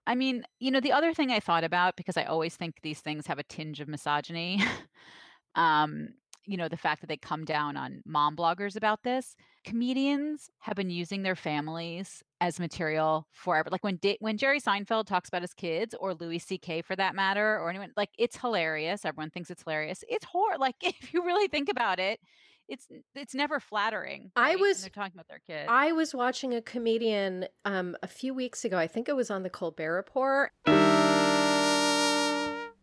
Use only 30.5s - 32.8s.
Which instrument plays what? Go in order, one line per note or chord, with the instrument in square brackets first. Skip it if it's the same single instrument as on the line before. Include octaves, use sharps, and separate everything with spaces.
[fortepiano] D#3 G3 [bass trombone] D4 [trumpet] A#4 [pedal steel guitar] E5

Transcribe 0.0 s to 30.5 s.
I mean, you know, the other thing I thought about because I always think these things have a tinge of misogyny. um, you know, the fact that they come down on mom bloggers about this. Comedians have been using their families as material forever. Like when da- when Jerry Seinfeld talks about his kids, or Louis C.K. for that matter, or anyone, like it's hilarious. Everyone thinks it's hilarious. It's horror. Like if you really think about it, it's it's never flattering. I right? when was- they're talking about their kids. I was watching a comedian um, a few weeks ago. I think it was on the Colbert Report.